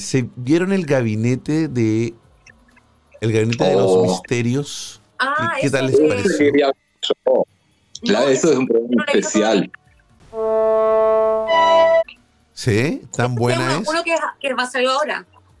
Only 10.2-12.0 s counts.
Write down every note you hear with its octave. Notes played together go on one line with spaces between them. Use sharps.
A3
G2 E5 B5